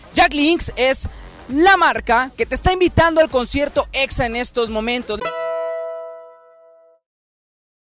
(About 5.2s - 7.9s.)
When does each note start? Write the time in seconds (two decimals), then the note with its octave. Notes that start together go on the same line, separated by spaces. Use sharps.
5.21 B4 E5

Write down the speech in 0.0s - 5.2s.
Jack Links es la marca que te está invitando al concierto EXA en estos momentos.